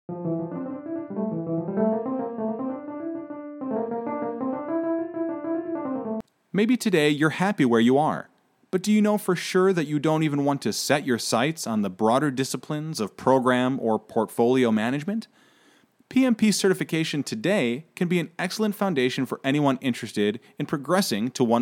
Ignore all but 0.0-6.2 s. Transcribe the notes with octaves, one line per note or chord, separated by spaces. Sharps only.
F3
E3
F3
D4
C4
C4
D4
E4
D4
G3
A3
E3
E3
F3
G3
A3
A#3
C4
A#3
A3
A#3
C4
D4
D4
E4
D4
D4
C4
A3
A#3
A#3
D4
A#3
C4
D4
E4
E4
F4
E4
D4
E4
F4
E4
D4
C4
A#3
A3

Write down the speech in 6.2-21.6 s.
Maybe today you're happy where you are, but do you know for sure that you don't even want to set your sights on the broader disciplines of program or portfolio management? PMP certification today can be an excellent foundation for anyone interested in progressing to one